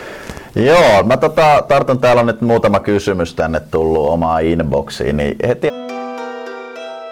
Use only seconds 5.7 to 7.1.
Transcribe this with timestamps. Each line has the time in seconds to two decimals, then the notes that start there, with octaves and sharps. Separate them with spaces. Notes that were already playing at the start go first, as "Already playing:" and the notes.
Already playing: B3 E5
5.89 G4
6.18 A#4
6.46 G4
6.76 E5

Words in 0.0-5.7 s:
Joo, mä tota, tartun täällä on nyt muutama kysymys tänne tullut omaan inboxiin, niin heti